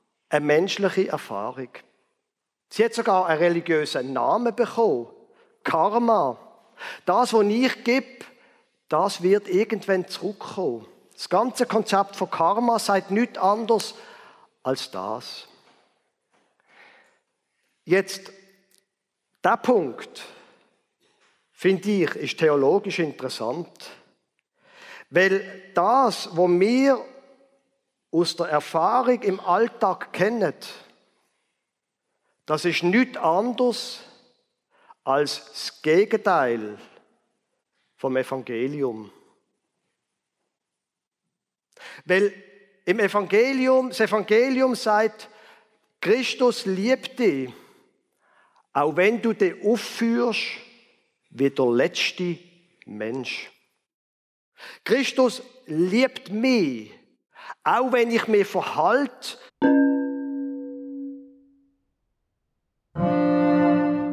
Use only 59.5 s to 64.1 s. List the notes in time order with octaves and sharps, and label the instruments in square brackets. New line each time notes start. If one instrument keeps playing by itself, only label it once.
[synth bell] C#4 B4
[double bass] F3 D4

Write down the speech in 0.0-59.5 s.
eine menschliche Erfahrung. Sie hat sogar einen religiösen Namen bekommen. Karma. Das, was ich gebe, das wird irgendwann zurückkommen. Das ganze Konzept von Karma sagt nichts anderes als das. Jetzt, der Punkt, finde ich, ist theologisch interessant. Weil das, was wir aus der Erfahrung im Alltag kennen, das ist nichts anderes als das Gegenteil vom Evangelium. Weil im Evangelium, das Evangelium sagt, Christus liebt dich, auch wenn du dich aufführst wie der letzte Mensch. Christus liebt mich, auch wenn ich mir verhalte,